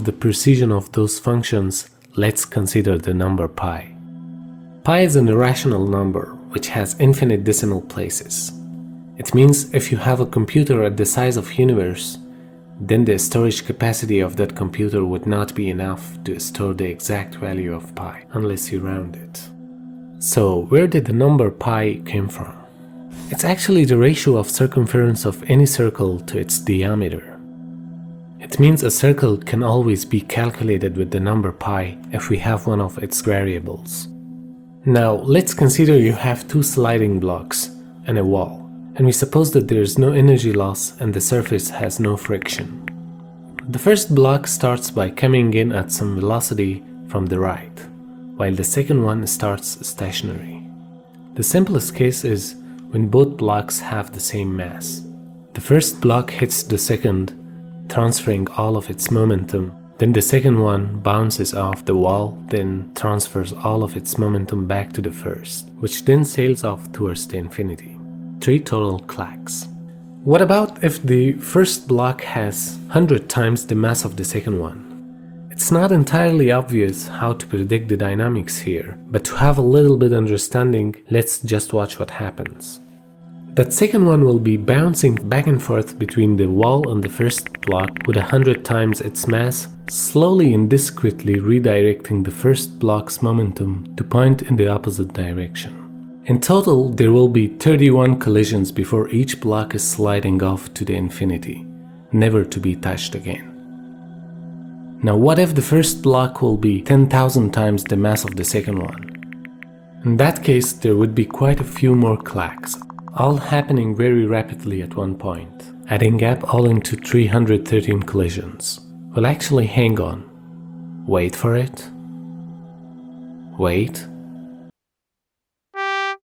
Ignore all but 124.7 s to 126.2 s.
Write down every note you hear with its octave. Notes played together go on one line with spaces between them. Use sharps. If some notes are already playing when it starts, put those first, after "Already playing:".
G4